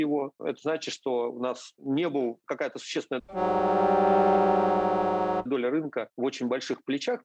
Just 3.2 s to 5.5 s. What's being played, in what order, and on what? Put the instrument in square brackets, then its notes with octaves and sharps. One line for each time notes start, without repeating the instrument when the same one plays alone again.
[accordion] G#2 F#3 [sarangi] G3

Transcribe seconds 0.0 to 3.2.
его. Это значит, что у нас не был какая-то существенная